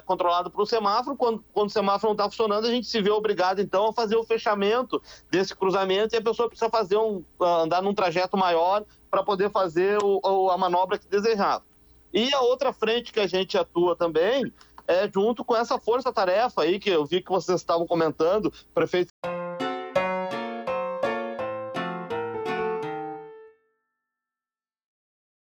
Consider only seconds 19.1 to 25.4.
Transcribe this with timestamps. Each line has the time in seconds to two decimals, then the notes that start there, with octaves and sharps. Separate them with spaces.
19.24 F3 C5
19.60 C4 F#4 A4
19.95 F#3 C#5
20.31 A#3 F4 A4
20.67 F#3 C5
21.03 A#3 F4 A4 C#5
21.39 A2 C5
21.74 F3 A3 C4 F#4
22.10 A2 A#4
22.34 A4
22.46 F3 A3 C4 F#4
22.58 A4
22.82 D#3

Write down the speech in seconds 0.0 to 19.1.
controlado por um semáforo, quando, quando o semáforo não está funcionando, a gente se vê obrigado então a fazer o fechamento desse cruzamento e a pessoa precisa fazer um, andar num trajeto maior para poder fazer o, a manobra que desejava. E a outra frente que a gente atua também é, junto com essa força-tarefa aí que eu vi que vocês estavam comentando, o prefeito